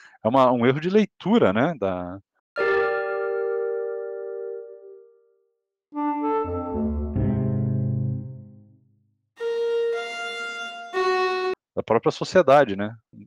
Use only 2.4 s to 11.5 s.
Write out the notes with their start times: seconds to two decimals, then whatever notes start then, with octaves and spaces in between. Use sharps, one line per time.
2.56 G4 A#4 D5 F6
5.95 D4
6.21 A4
6.44 F2
6.73 D2
7.16 G#2 C3
9.38 A#4
9.94 F5
10.94 F#4